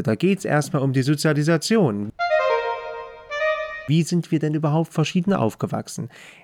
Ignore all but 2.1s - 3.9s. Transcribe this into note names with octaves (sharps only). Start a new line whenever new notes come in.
F5
D#5
C5
A#4
D5
D#5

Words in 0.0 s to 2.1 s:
Da geht es erstmal um die Sozialisation.